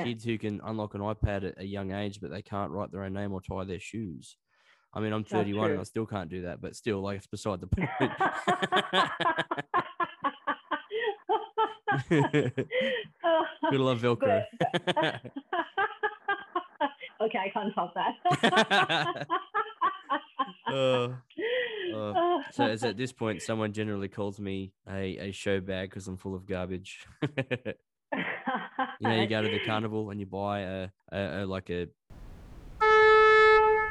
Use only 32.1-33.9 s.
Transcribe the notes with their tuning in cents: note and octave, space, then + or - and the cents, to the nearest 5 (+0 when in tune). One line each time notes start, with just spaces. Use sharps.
A4 -25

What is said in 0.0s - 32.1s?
kids who can unlock an iPad at a young age, but they can't write their own name or tie their shoes. I mean, I'm 31 and. I still can't do that, but still, like, it's beside the point. Gotta love Velcro. okay, I can't top that. Uh, uh, so it's at this point someone generally calls me a, a show bag because I'm full of garbage. you know, you go to the carnival and you buy a, a, a like a,